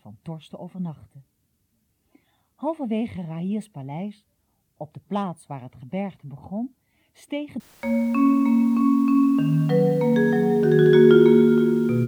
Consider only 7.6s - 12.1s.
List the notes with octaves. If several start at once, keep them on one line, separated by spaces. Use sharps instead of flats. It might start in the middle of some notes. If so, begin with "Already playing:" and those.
A#3 C#5
C#4
A#3
C#4
C#4
D#3
F#3 B4
A#3
G#4
F#3
D#3 F#4
G#4
F#4
G#4
A#3 F#4
F4
A#3
F4
B2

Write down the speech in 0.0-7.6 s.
van Torst te overnachten. Halverwege Rahiers paleis, op de plaats waar het gebergte begon, stegen